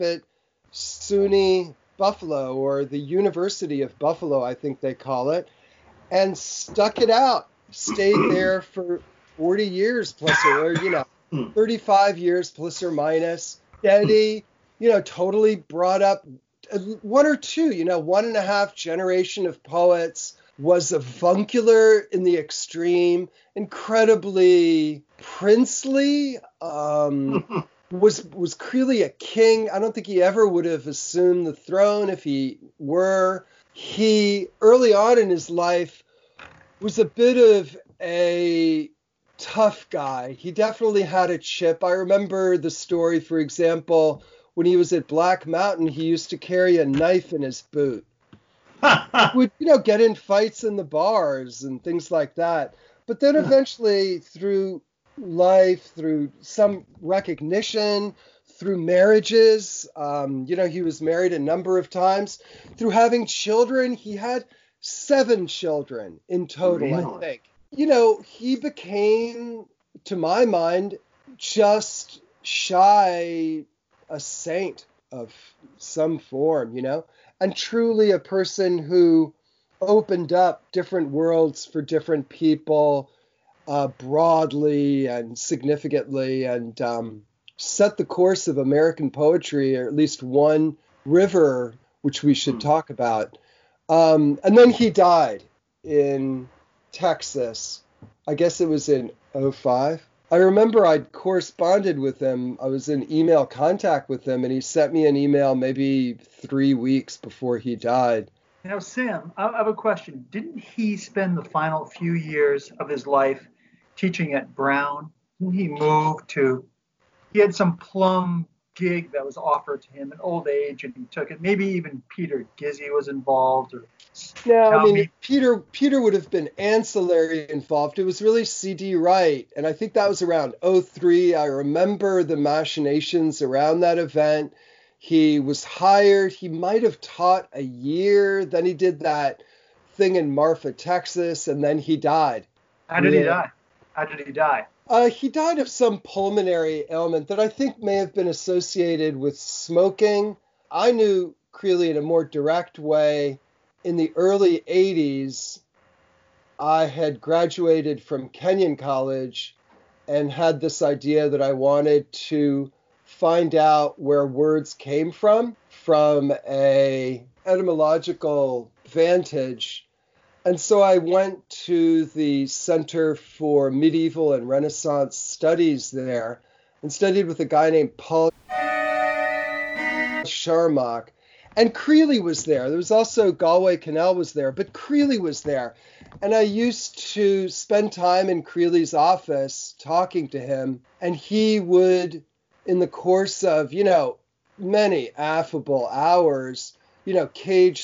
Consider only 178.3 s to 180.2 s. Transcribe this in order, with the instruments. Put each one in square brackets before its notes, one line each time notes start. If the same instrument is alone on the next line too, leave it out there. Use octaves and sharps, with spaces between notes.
[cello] D4 D#5 [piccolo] F#5
[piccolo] B6
[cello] B3 D#4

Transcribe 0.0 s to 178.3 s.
at SUNY Buffalo or the University of Buffalo, I think they call it, and stuck it out. Stayed there for 40 years plus, or you know, hmm. 35 years plus or minus, steady, you know, totally brought up uh, one or two, you know, one and a half generation of poets, was avuncular in the extreme, incredibly princely. Um, was was clearly a king? I don't think he ever would have assumed the throne if he were. He early on in his life was a bit of a tough guy. He definitely had a chip. I remember the story, for example, when he was at Black Mountain, he used to carry a knife in his boot. would you know get in fights in the bars and things like that. But then eventually, through life, through some recognition, through marriages, um, you know, he was married a number of times. Through having children, he had seven children in total, really? I think. You know, he became, to my mind, just shy a saint of some form, you know, and truly a person who opened up different worlds for different people uh, broadly and significantly and um, set the course of American poetry, or at least one river, which we should hmm. talk about. Um, and then he died in Texas. I guess it was in 05. I remember I'd corresponded with him. I was in email contact with him, and he sent me an email maybe three weeks before he died. Now, Sam, I have a question. Didn't he spend the final few years of his life teaching at Brown? Didn't he move to? He had some plum gig that was offered to him in old age, and he took it. Maybe even Peter Gizzi was involved, or no, I mean Peter Peter would have been ancillary involved. It was really C.D. Wright, and I think that was around 03. I remember the machinations around that event. He was hired. He might have taught a year. Then he did that thing in Marfa, Texas, and then he died. How did he die? How did he die? Uh, he died of some pulmonary ailment that I think may have been associated with smoking. I knew Creeley in a more direct way in the early 80s. I had graduated from Kenyon College and had this idea that I wanted to find out where words came from from a etymological vantage and so I went to the Center for Medieval and Renaissance Studies there and studied with a guy named Paul